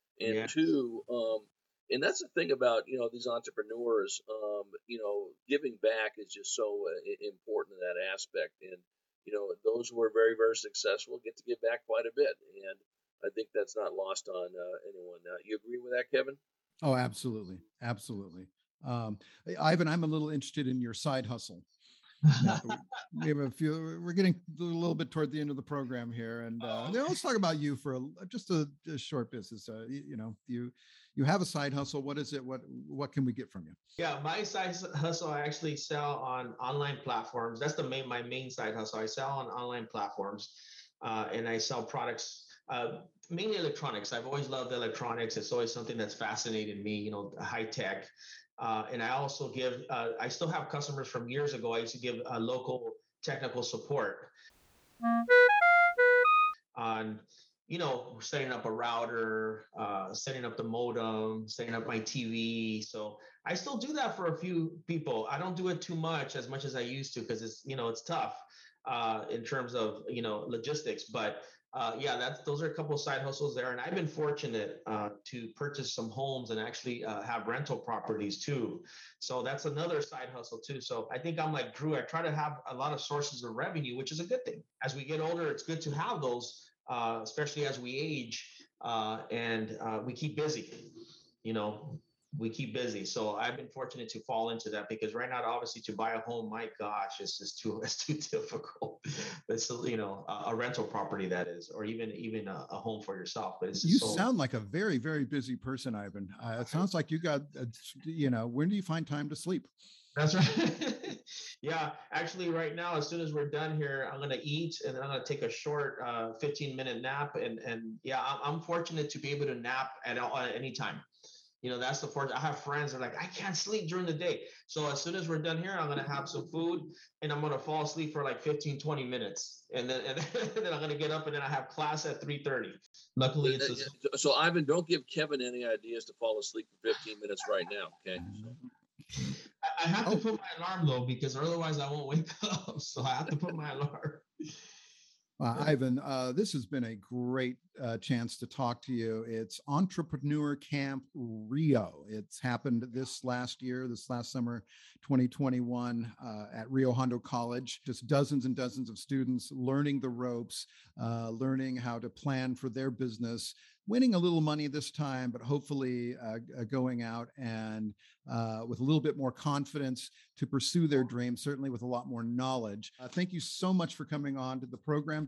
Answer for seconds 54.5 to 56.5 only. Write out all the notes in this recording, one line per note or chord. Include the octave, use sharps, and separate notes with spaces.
A#3
B4
G#5
F5
B4
D#6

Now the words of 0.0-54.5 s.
and yes. two um and that's the thing about you know these entrepreneurs um you know giving back is just so uh, important in that aspect and you know, those who are very, very successful get to give back quite a bit. And I think that's not lost on uh, anyone. Uh, you agree with that, Kevin? Oh, absolutely. Absolutely. Um, Ivan, I'm a little interested in your side hustle we have a few. We're getting a little bit toward the end of the program here, and uh, oh. let's talk about you for a, just a, a short business. Uh, you, you, know, you you have a side hustle. What is it? What what can we get from you? Yeah, my side hustle. I actually sell on online platforms. That's the main my main side hustle. I sell on online platforms, uh, and I sell products. Uh, mainly electronics. I've always loved electronics. It's always something that's fascinated me. You know, high tech. Uh, and I also give, uh, I still have customers from years ago. I used to give uh, local technical support